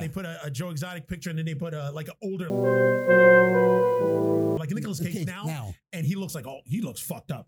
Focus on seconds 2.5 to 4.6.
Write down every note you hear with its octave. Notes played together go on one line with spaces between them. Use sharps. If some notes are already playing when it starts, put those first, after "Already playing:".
Already playing: B2 G3
C5
A#2 F#3 C5
B4
A2 E3 G3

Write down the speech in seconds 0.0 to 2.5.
They put a, a Joe Exotic picture and then they put a like an older